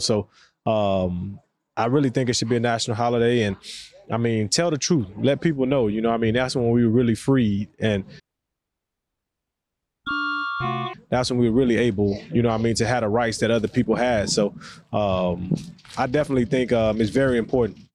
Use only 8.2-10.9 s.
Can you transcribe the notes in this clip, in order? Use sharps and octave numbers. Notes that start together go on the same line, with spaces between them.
C#4 D4 C#6 D6 F6
C3 A3 F4 F#4